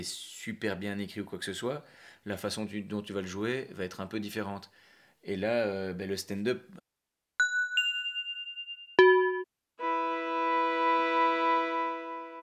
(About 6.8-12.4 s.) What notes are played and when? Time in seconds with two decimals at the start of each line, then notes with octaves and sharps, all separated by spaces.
7.40 F#6
7.77 F7
8.99 F#4
9.80 E4 B4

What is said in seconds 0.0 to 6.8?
super bien écrit ou quoi que ce soit, la façon dont tu vas le jouer va être un peu différente. Et là, euh, ben, le stand-up,